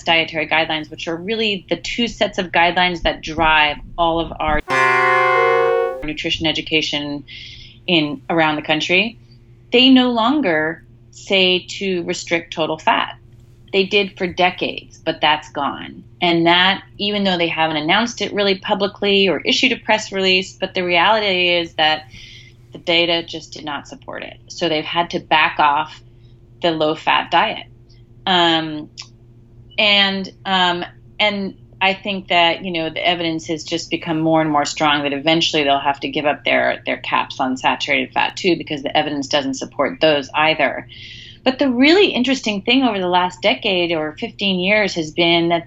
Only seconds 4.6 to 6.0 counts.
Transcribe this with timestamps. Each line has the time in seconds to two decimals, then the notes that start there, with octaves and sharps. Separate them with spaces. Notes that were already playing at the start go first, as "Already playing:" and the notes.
4.70 C3 F#4 C6
5.35 A#4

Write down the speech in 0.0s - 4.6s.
dietary guidelines, which are really the two sets of guidelines that drive all of our